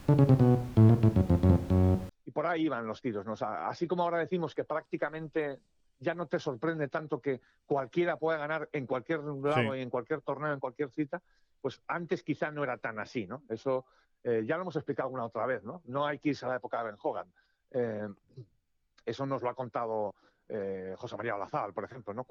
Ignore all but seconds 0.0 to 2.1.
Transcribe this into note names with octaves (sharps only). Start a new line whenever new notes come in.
D3
C#3
C3
B2
A2
A#2
A2
F#2
F2
F#2
F2
F#2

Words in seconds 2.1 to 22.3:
y por ahí iban los tiros, ¿no? así como ahora decimos que prácticamente ya no te sorprende tanto que cualquiera pueda ganar en cualquier lado y en cualquier torneo, en cualquier cita, pues antes quizá no era tan así, ¿no? Eso eh, ya lo hemos explicado una otra vez, ¿no? No hay que irse a la época de Ben Hogan. Eh, eso nos lo ha contado eh, José María Olazábal, por ejemplo, ¿no?